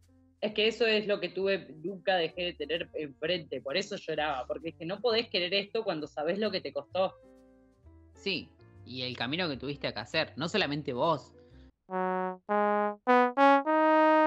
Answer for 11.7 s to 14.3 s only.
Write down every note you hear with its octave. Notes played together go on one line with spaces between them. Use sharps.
F#3
G#3
B3
C#4
D#4